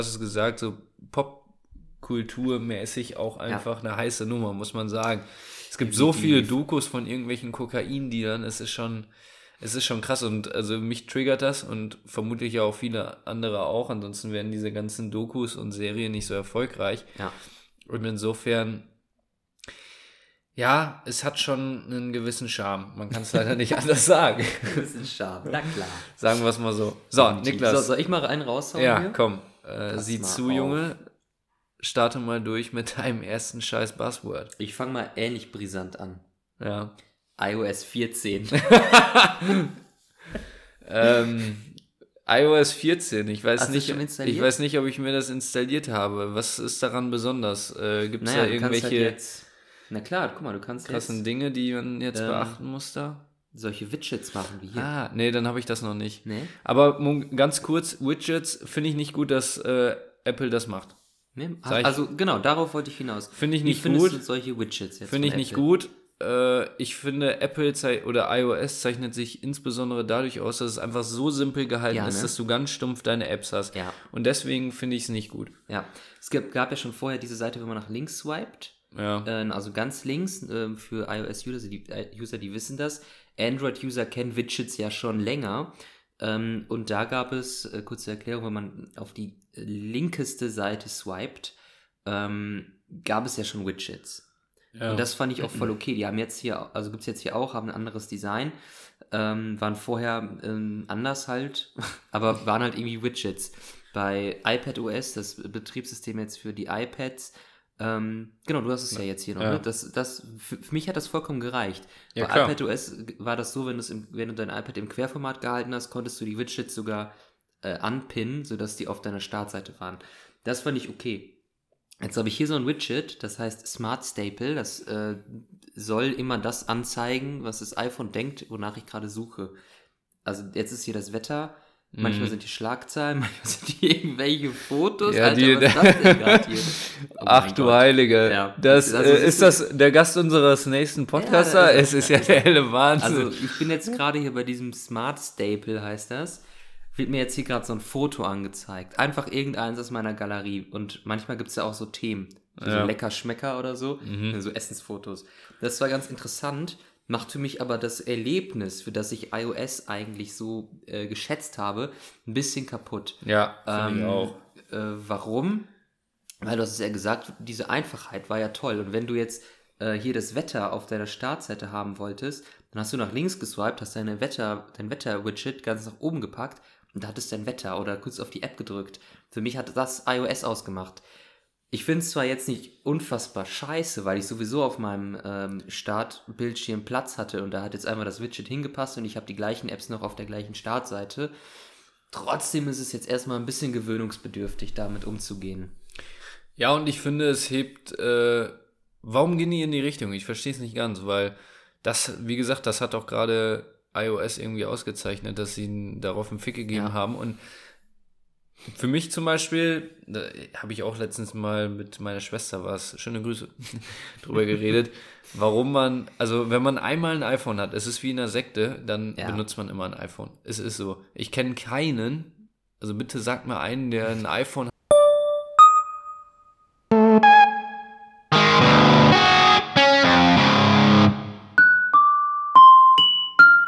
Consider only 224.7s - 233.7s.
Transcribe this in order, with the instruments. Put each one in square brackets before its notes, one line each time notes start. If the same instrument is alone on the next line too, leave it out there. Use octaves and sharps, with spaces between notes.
[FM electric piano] D5
D#6
[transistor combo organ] A3
G#5
[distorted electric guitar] D#3 G#3
D2 B2
F#4 G#4
C#4
F2
G#2 C#3
[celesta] F#6
D6
C6
F#7
F6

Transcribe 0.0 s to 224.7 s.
hast es gesagt, so Popkulturmäßig auch einfach eine heiße Nummer, muss man sagen. Es gibt so viele. Dokus von irgendwelchen Kokain-Dealern, es ist schon, es ist schon krass und also mich triggert das und vermutlich ja auch viele andere auch, ansonsten wären diese ganzen Dokus und Serien nicht so erfolgreich. Ja. Und insofern, ja, es hat schon einen gewissen Charme. Man kann es leider nicht anders sagen. Ein bisschen scharf. Na klar. Sagen wir es mal so. So, Niklas. So, soll ich mal einen raushauen ja, hier? komm. Äh, sieh zu, auf. Junge. Starte mal durch mit deinem ersten scheiß Buzzword. Ich fange mal ähnlich brisant an. Ja. iOS 14. Ähm, iOS 14. Ich weiß Hast nicht, ich weiß nicht, ob ich mir das installiert habe. Was ist daran besonders? Äh, Gibt es naja, da halt irgendwelche. Na klar, guck mal, du kannst krassen jetzt Dinge, die man jetzt Ähm, beachten muss da? solche Widgets machen wie hier. Ah, nee, dann habe ich das noch nicht. Nee? Aber ganz kurz, Widgets finde ich nicht gut, dass äh, Apple das macht. nee? Ich- Also genau, darauf wollte ich hinaus. Finde ich Wie nicht findest gut. du solche Widgets jetzt? Finde ich von nicht Apple? gut. Äh, ich finde, Apple oder iOS zeichnet sich insbesondere dadurch aus, dass es einfach so simpel gehalten Ja, ist, ne? dass du ganz stumpf deine Apps hast. Ja. Und deswegen finde ich es nicht gut. Ja. Es gab, gab ja schon vorher diese Seite, wenn man nach links swiped. Ja. Äh, also ganz links ähm, für iOS-User, die, äh, User, die wissen das. Android-User kennen Widgets ja schon länger. Ähm, und da gab es, äh, kurze Erklärung, wenn man auf die linkeste Seite swiped, ähm, gab es ja schon Widgets. ja. Und das fand ich auch voll okay. Die haben jetzt hier, also gibt's jetzt hier auch, haben ein anderes Design, ähm, waren vorher ähm, anders halt, aber waren halt irgendwie Widgets. Bei iPadOS, das Betriebssystem jetzt für die iPads, ähm, genau, du hast es ja jetzt hier noch, Ja. ne? Das, das, für, für mich hat das vollkommen gereicht. Ja, Bei klar. iPadOS war das so, wenn, im, wenn du dein iPad im Querformat gehalten hast, konntest du die Widgets sogar äh, anpinnen, sodass die auf deiner Startseite waren. Das fand ich okay. Jetzt habe ich hier so ein Widget, das heißt Smart Staple. Das äh, soll immer das anzeigen, was das iPhone denkt, wonach ich gerade suche. Also jetzt ist hier das Wetter. Manchmal Mhm. sind die Schlagzeilen, manchmal sind die irgendwelche Fotos. Ja, Alter, die- was ist das denn gerade hier? Oh Ach du Gott. Heilige. Ja. Das, Also, äh, ist das der Gast unseres nächsten Podcaster? Ja, es ist ja der helle Wahnsinn. Also ich bin jetzt gerade hier bei diesem Smart Staple, heißt das. Wird mir jetzt hier gerade so ein Foto angezeigt. Einfach irgendeins aus meiner Galerie. Und manchmal gibt es ja auch so Themen. So Ja. lecker Schmecker oder so. Mhm. So Essensfotos. Das war ganz interessant. Macht für mich aber das Erlebnis, für das ich iOS eigentlich so äh, geschätzt habe, ein bisschen kaputt. ja, finde ich Ähm, auch. Äh, warum? Weil du hast es ja gesagt, diese Einfachheit war ja toll. Und wenn du jetzt äh, hier das Wetter auf deiner Startseite haben wolltest, dann hast du nach links geswiped, hast deine Wetter, dein Wetter-Widget ganz nach oben gepackt und da hattest dein Wetter oder kurz auf die App gedrückt. Für mich hat das iOS ausgemacht. Ich finde es zwar jetzt nicht unfassbar scheiße, weil ich sowieso auf meinem ähm, Startbildschirm Platz hatte und da hat jetzt einmal das Widget hingepasst und ich habe die gleichen Apps noch auf der gleichen Startseite. Trotzdem ist es jetzt erstmal ein bisschen gewöhnungsbedürftig, damit umzugehen. Ja, und ich finde, es hebt. Äh, warum gehen die in die Richtung? Ich verstehe es nicht ganz, weil das, wie gesagt, das hat auch gerade iOS irgendwie ausgezeichnet, dass sie darauf einen Fick gegeben Ja. haben. Und für mich zum Beispiel, da habe ich auch letztens mal mit meiner Schwester was, schöne Grüße, drüber geredet, warum man, also wenn man einmal ein iPhone hat, es ist wie in einer Sekte, dann Ja. benutzt man immer ein iPhone. Es ist so. Ich kenne keinen, also bitte sagt mir einen, der ein iPhone